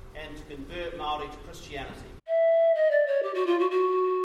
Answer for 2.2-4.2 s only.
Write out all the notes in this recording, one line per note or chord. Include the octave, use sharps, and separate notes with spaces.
E5
D#5
D5
C#5
G4
F#4
F4
F#4
F#4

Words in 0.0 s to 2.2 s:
and to convert Māori to Christianity.